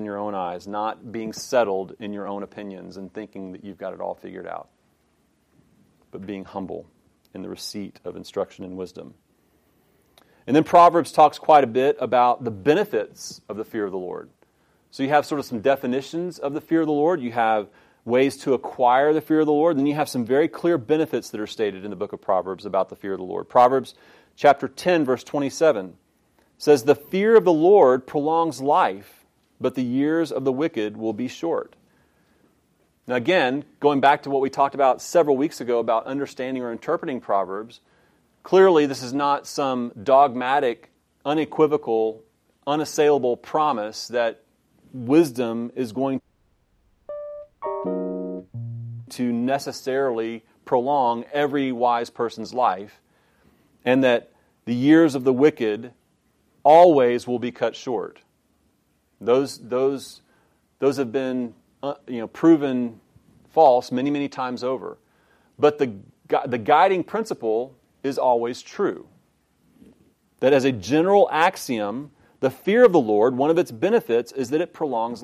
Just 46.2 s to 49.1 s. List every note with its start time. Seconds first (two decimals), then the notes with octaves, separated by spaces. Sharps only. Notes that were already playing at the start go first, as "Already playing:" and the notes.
47.09 D5
47.62 G4 D5 D#5 A#5 C#6
47.84 F#3 C#4 F4 F#4 A#4 D#5
48.54 A#2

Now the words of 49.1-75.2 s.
to necessarily prolong every wise person's life, and that the years of the wicked always will be cut short. Those, those, those have been uh, you know, proven false many, many times over. But the, the guiding principle is always true. That as a general axiom, the fear of the Lord, one of its benefits is that it prolongs